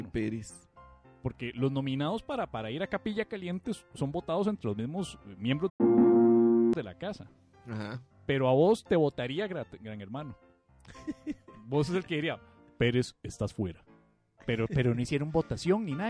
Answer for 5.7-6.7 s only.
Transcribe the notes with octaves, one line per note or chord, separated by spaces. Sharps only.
A#2 A#3
A#2 A#3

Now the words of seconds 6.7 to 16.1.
de la casa. Ajá. Pero a vos te votaría Gra- Gran Hermano. vos es el que diría, Pérez, estás fuera. Pero, pero no hicieron votación ni nada.